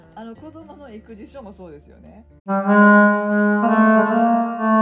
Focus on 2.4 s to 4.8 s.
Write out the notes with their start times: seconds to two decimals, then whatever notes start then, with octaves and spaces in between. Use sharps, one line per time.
2.49 G3
2.64 G#3
3.24 G#3
3.63 A#3
3.68 A3
3.98 G#3
4.05 A3
4.12 A#3
4.57 A3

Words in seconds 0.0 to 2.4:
うん。あの子供の育児書もそうですよね。